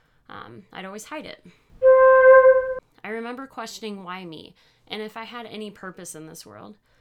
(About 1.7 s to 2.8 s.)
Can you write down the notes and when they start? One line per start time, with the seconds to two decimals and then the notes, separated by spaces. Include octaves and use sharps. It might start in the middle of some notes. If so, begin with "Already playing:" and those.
1.83 C5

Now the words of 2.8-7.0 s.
I remember questioning why me and if I had any purpose in this world.